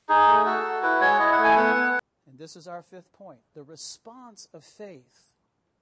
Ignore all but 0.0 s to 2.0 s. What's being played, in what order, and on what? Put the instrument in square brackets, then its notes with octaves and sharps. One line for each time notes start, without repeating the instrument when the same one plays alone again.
[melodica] D#4 G#4
A3
F#4 A4
F#4
E4 B4
G#3 C#5
E4 D#5
F#5
A3
G#5
B3 F#5
B3